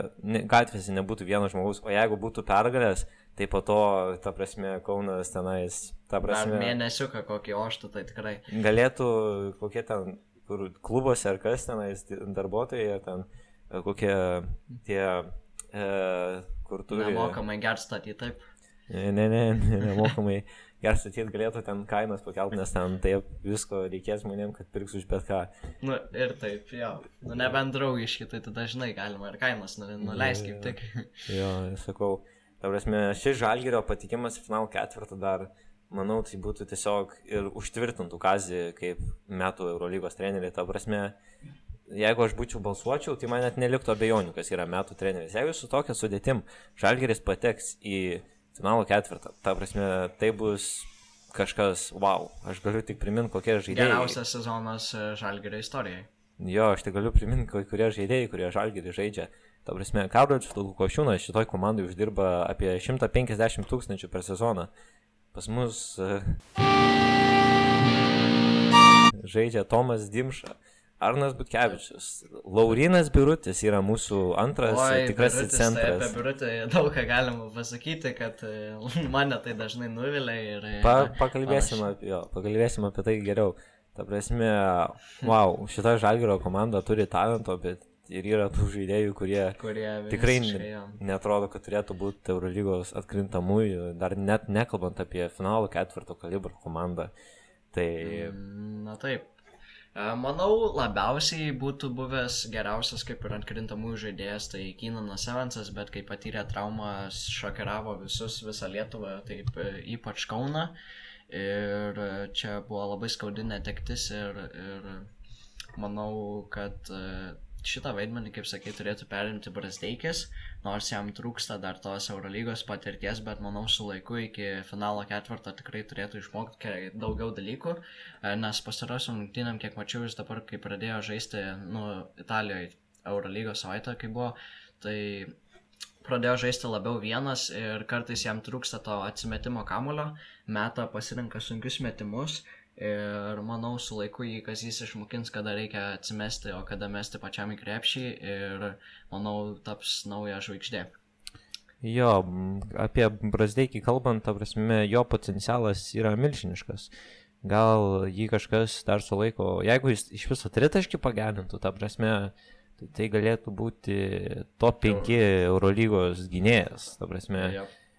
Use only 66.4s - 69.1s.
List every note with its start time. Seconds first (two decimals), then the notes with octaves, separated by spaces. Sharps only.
66.59 A#2 D3 G4
67.86 A#3 D4
68.72 A#5 D6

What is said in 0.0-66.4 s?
gatvėse nebūtų vieno žmogaus, o jeigu būtų pergalės, tai po to, ta prasme, Kaunas tenais, ta prasme... Dar mėnesiuką kokį oštų, tai tikrai. Galėtų kokie ten, kur klubuose ar kas tenais darbuotojai, ten kokie tie, e, kur turi... Nemokamai gerstatyti, taip. Ne, ne, ne, ne nemokamai geras ateit galėtų ten kainas pakelt, nes ten taip visko reikės žmonėm, kad pirks už bet ką. Nu ir taip, jo. Nu nebent draugiški, tai tada žinai, galima ir kainas nu, nuleisti kaip tik. Jo, sakau, ta prasme, šis žalgerio patikimas į finalą ketvirtą dar, manau, tai būtų tiesiog ir užtvirtintų kazį kaip metų Eurolygos treneriai. Ta prasme, jeigu aš būčiau balsuočiau, tai man net neliktų abejonių, kas yra metų treneris. Jeigu su tokia sudėtim žalgeris pateks į finalo ketvirtą. Ta prasme, tai bus kažkas, wow, aš galiu tik priminti, kokie žaidėjai. Geriausias sezonas e, Žalgirio istorijai. Jo, aš tik galiu priminti, kurie žaidėjai, kurie Žalgirį žaidžia. Ta prasme, Kaudžas Lukošiūnas šitoj komandai uždirba apie 150 tūkstančių per sezoną. Pas mus uh,